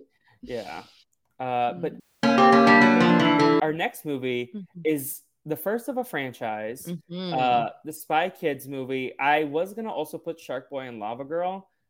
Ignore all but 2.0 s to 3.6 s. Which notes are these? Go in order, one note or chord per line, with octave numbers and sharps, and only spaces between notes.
A#3 C#4
C4 G4
A#3 C#4
G3 D4
F#3 A#3
F3 B4
D4
E3
D4
E3 A4